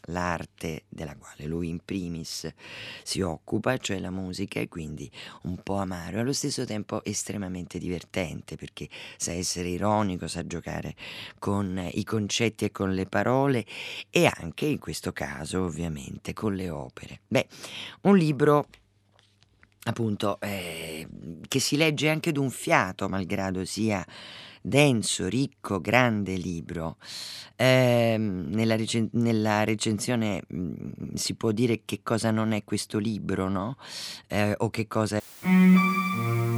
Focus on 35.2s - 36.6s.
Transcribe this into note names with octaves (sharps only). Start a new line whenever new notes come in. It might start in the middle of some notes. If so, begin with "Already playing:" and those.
F#3
D6
A#2